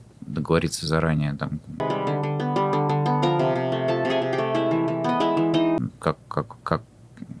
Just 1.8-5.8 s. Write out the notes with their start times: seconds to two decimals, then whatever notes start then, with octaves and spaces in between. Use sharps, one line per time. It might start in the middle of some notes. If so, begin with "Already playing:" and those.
Already playing: C3 D#3 G#3 B3 B4 B5
1.90 G3
2.07 D3
2.23 D3
2.40 B3
2.56 G3
2.73 D3
2.89 D3
3.06 B3
3.22 F3 A#4 A#5
3.39 C3
3.55 C3
3.72 A3
3.88 F3 A4 A5
4.05 C3
4.10 G#4 G#5
4.22 C3
4.33 G4 G5
4.38 A3
4.55 G#3 E4 E5
4.71 E3
4.88 E3
5.04 B3 D#5
5.20 G#3 E4 E5
5.37 E3
5.54 E3 D#4 D#5